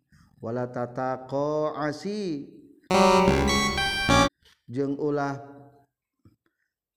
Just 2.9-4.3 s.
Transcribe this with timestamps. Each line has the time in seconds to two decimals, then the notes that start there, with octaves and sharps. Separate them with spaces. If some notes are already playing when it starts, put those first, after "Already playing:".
2.91 F#3 G3
3.27 C#2
3.48 C#6 B6
3.77 G5
4.08 A#1 C#4 D6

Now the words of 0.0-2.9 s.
wala tataqo asi.